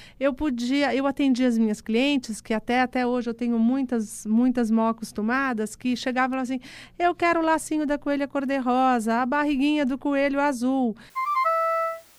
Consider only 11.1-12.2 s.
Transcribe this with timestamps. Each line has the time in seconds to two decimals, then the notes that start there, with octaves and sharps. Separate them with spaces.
11.16 C6
11.25 D6
11.35 C6
11.45 E5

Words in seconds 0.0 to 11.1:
eu podia, eu atendia as minhas clientes, que até, até hoje eu tenho muitas, muitas mal acostumadas, que chegavam assim, eu quero o lacinho da coelha cor-de-rosa, a barriguinha do coelho azul.